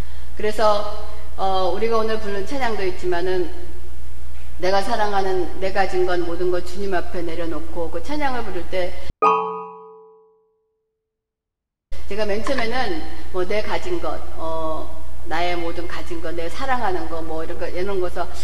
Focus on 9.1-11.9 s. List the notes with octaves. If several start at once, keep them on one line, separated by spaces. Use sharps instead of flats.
A4 G#5 A5 B5 C#6